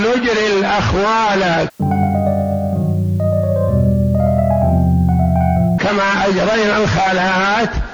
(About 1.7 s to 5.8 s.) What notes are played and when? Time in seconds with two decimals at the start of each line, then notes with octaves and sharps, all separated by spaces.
1.80 F#2 D3 G3 G5
1.91 F#5
2.03 F5
2.15 D#5
2.26 D5
2.73 G2 D#3 F#3
3.20 D#5
3.33 D5
3.43 C#5
3.56 C5
3.67 E2 B2 G3 D5
4.15 D#5
4.20 F5
4.27 E5
4.38 E5
4.51 G#5
4.62 E2 C3 F3 G5
5.09 F#5
5.19 E5
5.25 F5
5.36 G5
5.41 F#5
5.56 A2 F3 E5